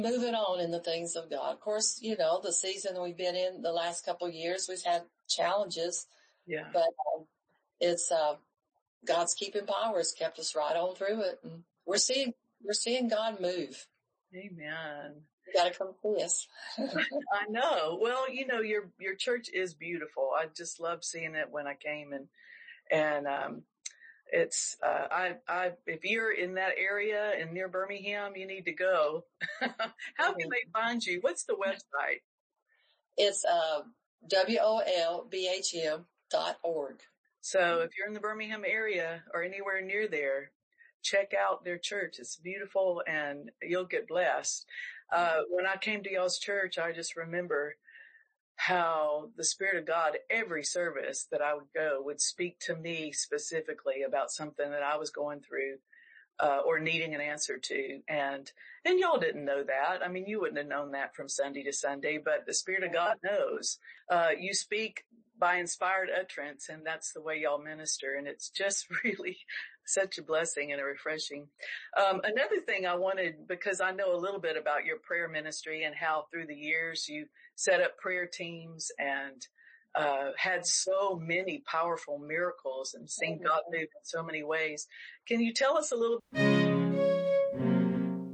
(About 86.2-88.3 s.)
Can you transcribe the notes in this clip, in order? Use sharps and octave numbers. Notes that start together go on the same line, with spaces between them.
C#3 F3 G#3 D#5
C#5
C3 F#3 A#3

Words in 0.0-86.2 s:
moving on in the things of God. Of course, you know, the season we've been in the last couple of years, we've had challenges. Yeah. But um, it's, uh, God's keeping power has kept us right on through it. And we're seeing, we're seeing God move. Amen. You gotta come see us. I know. Well, you know, your, your church is beautiful. I just love seeing it when I came and, and, um, it's, uh, I, I, if you're in that area and near Birmingham, you need to go. How can they find you? What's the website? It's, uh, W-O-L-B-H-M dot org. So if you're in the Birmingham area or anywhere near there, check out their church. It's beautiful and you'll get blessed. Uh, when I came to y'all's church, I just remember how the Spirit of God, every service that I would go would speak to me specifically about something that I was going through. uh, or needing an answer to. And, and y'all didn't know that. I mean, you wouldn't have known that from Sunday to Sunday, but the Spirit of God knows. Uh, you speak by inspired utterance and that's the way y'all minister. And it's just really such a blessing and a refreshing. Um, another thing I wanted, because I know a little bit about your prayer ministry and how through the years you set up prayer teams and uh, had so many powerful miracles and seen mm-hmm. God move in so many ways. Can you tell us a little